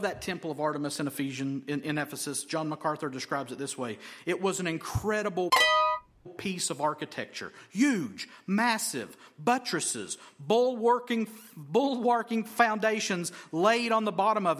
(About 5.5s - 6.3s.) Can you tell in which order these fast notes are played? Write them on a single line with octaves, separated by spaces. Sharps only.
C6 B5 D#5